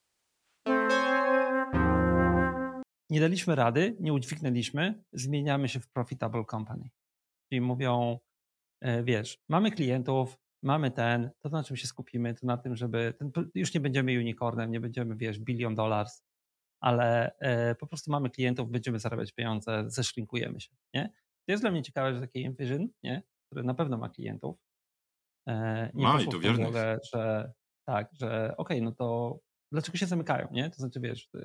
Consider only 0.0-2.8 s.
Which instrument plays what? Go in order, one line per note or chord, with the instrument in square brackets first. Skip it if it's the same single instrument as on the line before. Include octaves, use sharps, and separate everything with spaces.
[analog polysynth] A3 [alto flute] C4
[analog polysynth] C5 C#5 G#5
[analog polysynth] D#2 G#2 F3 [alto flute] C4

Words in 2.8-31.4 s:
Nie daliśmy rady, nie udźwignęliśmy, zmieniamy się w profitable company. Czyli mówią: e, Wiesz, mamy klientów, mamy ten, to na czym się skupimy, to na tym, żeby. Ten, już nie będziemy unicornem, nie będziemy, wiesz, billion dollars, ale e, po prostu mamy klientów, będziemy zarabiać pieniądze, zeszlinkujemy się. Nie? To jest dla mnie ciekawe, że taki Envision, nie? który na pewno ma klientów, e, nie Ma i to wiernych. że tak, że okej, no to dlaczego się zamykają, nie? To znaczy, wiesz,